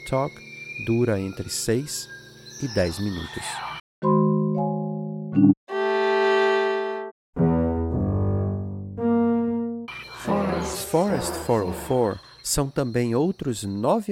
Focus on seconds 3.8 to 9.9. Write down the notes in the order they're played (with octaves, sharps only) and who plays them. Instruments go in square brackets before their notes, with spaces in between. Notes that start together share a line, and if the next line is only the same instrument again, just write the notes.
[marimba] D#3 G#3 F#4 C5 B5 C6
C#5 F5 G#5
A2 D3 G3 C#4 D4 E4
[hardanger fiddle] A3 G4
[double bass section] E2
G1
A#3